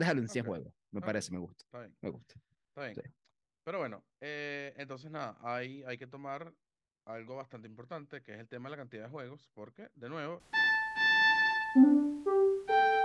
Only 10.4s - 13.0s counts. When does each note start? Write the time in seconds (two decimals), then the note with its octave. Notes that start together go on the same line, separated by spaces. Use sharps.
10.54 A5
10.97 A5
11.75 C4
11.83 D4
12.26 G4
12.69 A4 G5